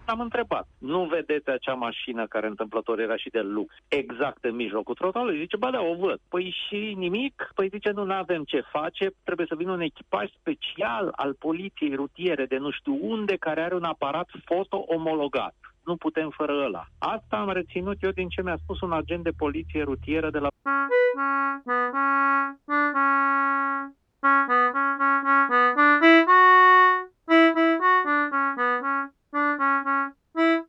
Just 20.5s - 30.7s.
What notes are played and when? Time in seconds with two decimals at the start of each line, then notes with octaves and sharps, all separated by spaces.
20.66 C#4
20.90 B4
21.16 C#4
21.68 B3
21.93 C#4
22.70 D4
22.95 C#4
24.23 C#4
24.49 B3
24.74 C#4
24.99 C#4
25.25 C#4
25.51 B3
25.77 D4
26.02 E4
26.28 F#4
27.30 E4
27.56 E4
27.81 F#4
28.06 D4
28.32 C#4
28.58 B3
28.83 C#4
29.34 D4
29.59 C#4
29.85 C#4
30.37 E4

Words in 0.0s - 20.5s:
Am întrebat, nu vedeți acea mașină care întâmplător era și de lux, exact în mijlocul trotuarului? Zice, ba da, o văd. Păi și nimic? Păi zice, nu avem ce face, trebuie să vină un echipaj special al poliției rutiere de nu știu unde, care are un aparat foto omologat nu putem fără ăla. Asta am reținut eu din ce mi-a spus un agent de poliție rutieră de la